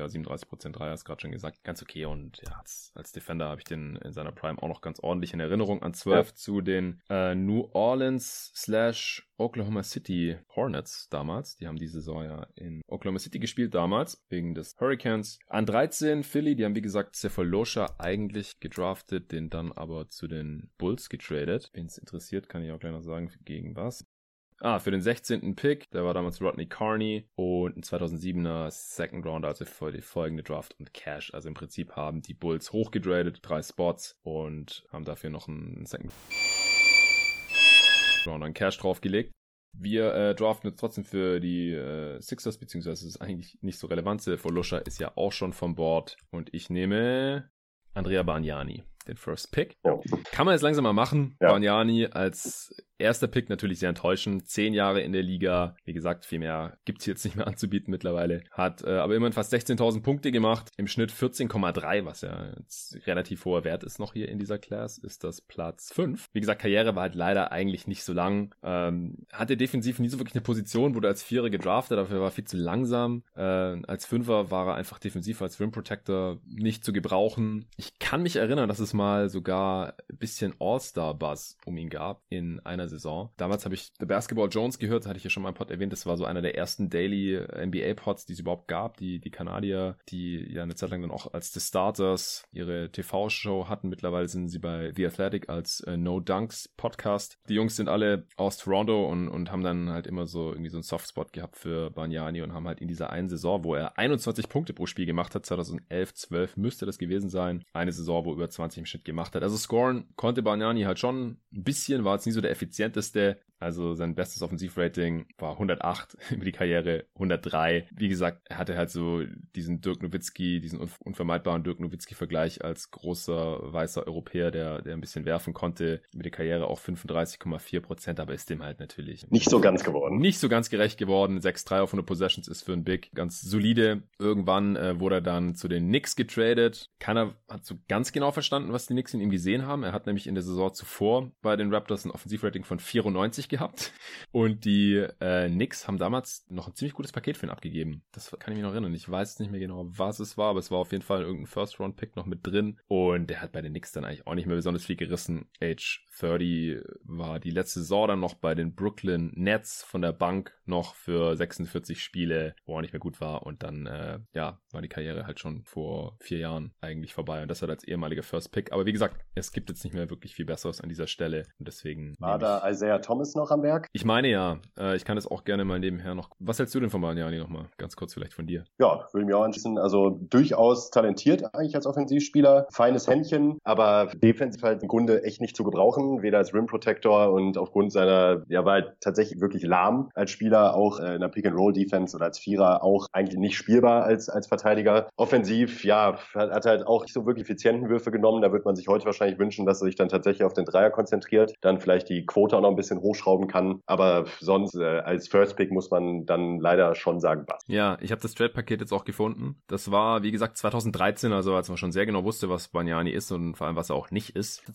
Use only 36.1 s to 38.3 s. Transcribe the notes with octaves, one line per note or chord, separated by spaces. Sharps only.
D7
G#6 E7